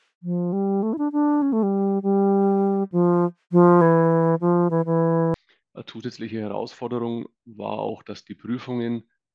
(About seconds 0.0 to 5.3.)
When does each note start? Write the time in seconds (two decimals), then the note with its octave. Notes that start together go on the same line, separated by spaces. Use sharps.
0.23 F3
0.53 G3
0.83 A3
0.93 E4
0.98 D4
1.12 D4
1.42 C#4
1.53 A3
1.63 G3
2.03 G3
2.92 F3
3.52 F3
3.81 E3
4.41 F3
4.70 E3
4.85 E3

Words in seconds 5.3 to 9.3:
Eine zusätzliche Herausforderung war auch, dass die Prüfungen